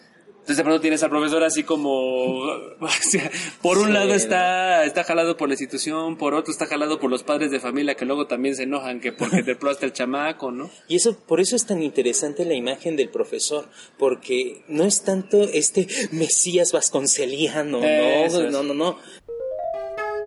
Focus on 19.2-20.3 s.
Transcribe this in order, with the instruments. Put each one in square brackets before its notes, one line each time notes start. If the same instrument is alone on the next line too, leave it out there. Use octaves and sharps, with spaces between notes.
[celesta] A#4
C5
D#5
F5
E5
[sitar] G4
G#4